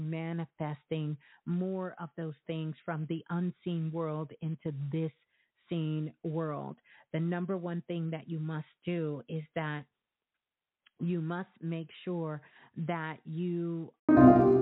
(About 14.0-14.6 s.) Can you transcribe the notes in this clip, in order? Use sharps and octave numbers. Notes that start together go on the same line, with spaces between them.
D#4
C2 B2 F4
F4
G4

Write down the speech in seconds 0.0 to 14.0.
manifesting more of those things from the unseen world into this seen world. The number one thing that you must do is that you must make sure that you